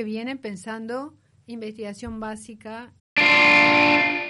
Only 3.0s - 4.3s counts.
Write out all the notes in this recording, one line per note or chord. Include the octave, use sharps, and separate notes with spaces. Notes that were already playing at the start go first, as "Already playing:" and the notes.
D4 F4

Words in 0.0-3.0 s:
vienen pensando investigación básica,